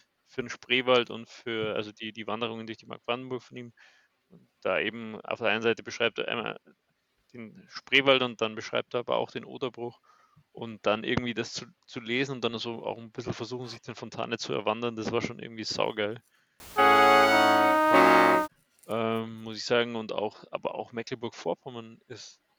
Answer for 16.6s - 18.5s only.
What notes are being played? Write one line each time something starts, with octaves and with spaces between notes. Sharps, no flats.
A2 C#4 G#4 F#5
D#4
A#2 F#3 C#4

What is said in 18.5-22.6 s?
ähm, muss ich sagen. Und auch, aber auch Mecklenburg-Vorpommern ist